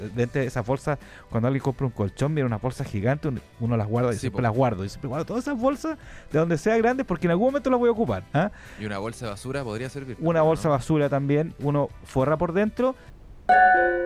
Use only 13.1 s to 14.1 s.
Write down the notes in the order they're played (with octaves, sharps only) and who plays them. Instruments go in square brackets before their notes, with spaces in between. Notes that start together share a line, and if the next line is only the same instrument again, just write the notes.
[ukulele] C#5 F#5 [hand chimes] F#6 A6
[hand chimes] F4 C5